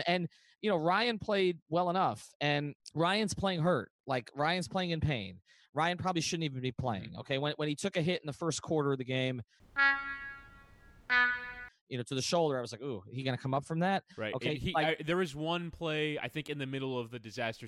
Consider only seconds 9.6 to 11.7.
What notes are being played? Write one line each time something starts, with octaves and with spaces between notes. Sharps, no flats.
C#4
B3